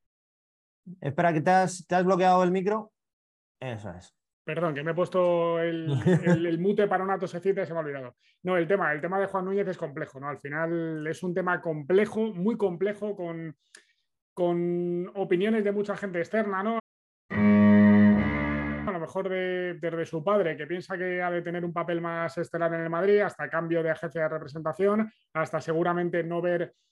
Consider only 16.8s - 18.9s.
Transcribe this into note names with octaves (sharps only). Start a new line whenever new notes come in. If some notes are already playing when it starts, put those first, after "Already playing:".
G#2
D2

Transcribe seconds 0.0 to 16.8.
Espera, que te has bloqueado el micro. Eso es. Perdón, que me he puesto el, mute para una tosecita y se me ha olvidado. No, el tema, el tema de Juan Núñez es complejo, ¿no? Al final es un tema complejo, muy complejo, con, con opiniones de mucha gente externa, ¿no?